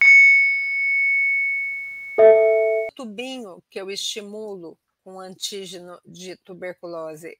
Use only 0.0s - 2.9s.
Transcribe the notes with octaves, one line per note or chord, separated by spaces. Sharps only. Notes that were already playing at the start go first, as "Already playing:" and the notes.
C#7
A4 E5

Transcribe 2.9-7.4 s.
tubinho que eu estimulo com antígeno de tuberculose,